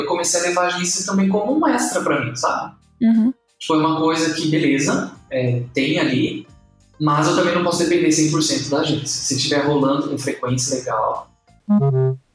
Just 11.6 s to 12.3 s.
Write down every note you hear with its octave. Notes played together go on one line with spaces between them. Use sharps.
G#3
C#3
C3